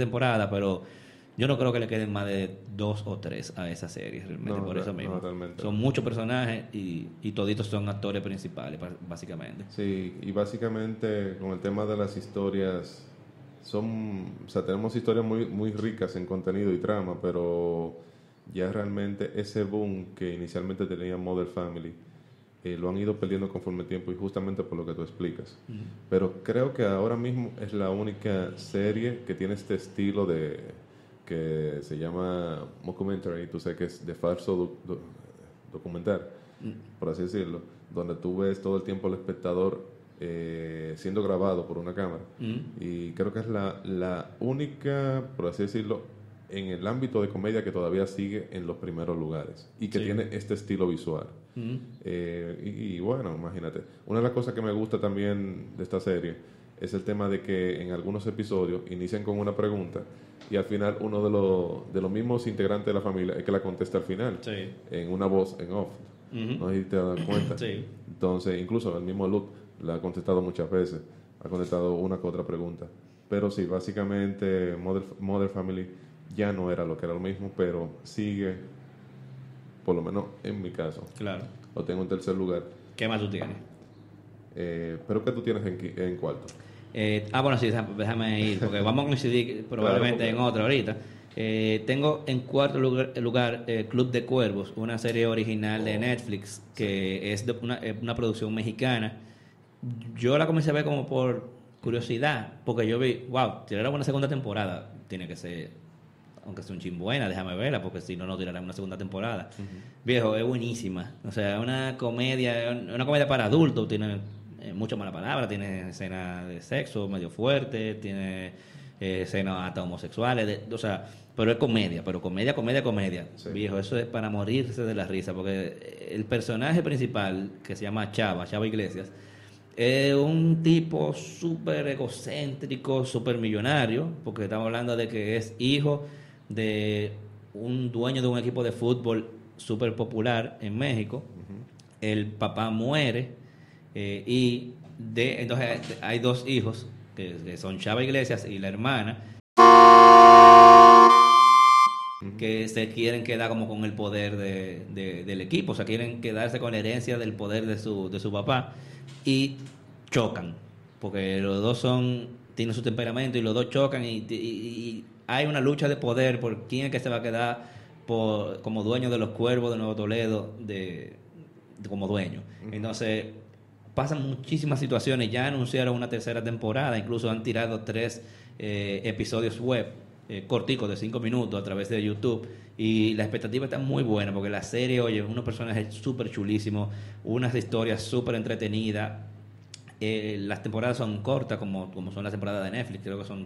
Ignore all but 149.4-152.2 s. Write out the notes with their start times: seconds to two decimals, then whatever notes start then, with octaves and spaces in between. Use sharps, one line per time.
149.58 A#3 F4 F#4
151.09 C6 D6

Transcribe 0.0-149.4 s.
temporada, pero yo no creo que le queden más de dos o tres a esa serie, realmente, No, por eso no, mismo. realmente. Son muchos personajes y, y toditos son actores principales, básicamente. Sí, y básicamente con el tema de las historias, son, o sea, tenemos historias muy, muy ricas en contenido y trama, pero ya realmente ese boom que inicialmente tenía Mother Family, eh, lo han ido perdiendo conforme el tiempo y justamente por lo que tú explicas. Pero creo que ahora mismo es la única serie que tiene este estilo de que se llama mockumentary, tú sabes que es de falso doc- doc- documental, por así decirlo, donde tú ves todo el tiempo al espectador eh, siendo grabado por una cámara. Y creo que es la, la única, por así decirlo, en el ámbito de comedia que todavía sigue en los primeros lugares y que Sí. tiene este estilo visual. Eh, y, y bueno, imagínate. Una de las cosas que me gusta también de esta serie es el tema de que en algunos episodios inician con una pregunta y al final uno de los, de los mismos integrantes de la familia es que la contesta al final, Sí. en una voz en off. No sé si te das cuenta. Sí. Entonces, incluso el mismo Luke la ha contestado muchas veces, ha contestado una que otra pregunta. Pero sí, básicamente Mother, Mother Family ya no era lo que era lo mismo, pero sigue, por lo menos en mi caso, Claro. lo tengo en tercer lugar. ¿Qué más tú tienes? Eh, pero ¿qué tú tienes en, cuarto? Eh, ah, bueno, sí, déjame- ir, porque vamos a coincidir probablemente en otra ahorita. Eh, tengo en cuarto lugar, lugar eh, Club de Cuervos, una serie original de Netflix que es de una, eh, una producción mexicana. Yo la comencé a ver como por curiosidad, porque yo vi, wow, tirar una segunda temporada, tiene que ser, aunque sea un chin buena, déjame verla, porque si no, no tirarán una segunda temporada. Viejo, es buenísima. O sea, es una comedia, una comedia para adultos, tiene eh, mucha mala palabra, tiene escenas de sexo medio fuerte, tiene eh, escenas hasta homosexuales, de- o sea, pero es comedia, pero comedia, comedia, comedia. Sí. Viejo, eso es para morirse de la risa, porque el personaje principal, que se llama Chava, Chava Iglesias, es un tipo súper egocéntrico, súper millonario, porque estamos hablando de que es hijo de un dueño de un equipo de fútbol súper popular en México. El papá muere eh, y de, entonces hay dos hijos que, que son Chava Iglesias y la hermana